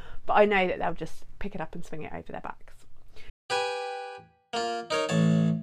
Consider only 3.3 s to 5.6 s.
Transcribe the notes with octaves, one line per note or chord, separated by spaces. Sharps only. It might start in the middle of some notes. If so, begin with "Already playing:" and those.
G4 B4 G#5
A#3 F4
D#4 A#4 C#5
A1 C#5 A5